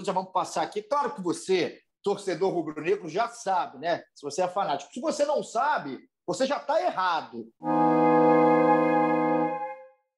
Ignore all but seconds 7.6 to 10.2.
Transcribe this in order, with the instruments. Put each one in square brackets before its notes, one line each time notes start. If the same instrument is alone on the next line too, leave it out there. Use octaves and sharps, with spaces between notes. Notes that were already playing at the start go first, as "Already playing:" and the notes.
[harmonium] E3 B3 D#4 [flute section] C5 G#5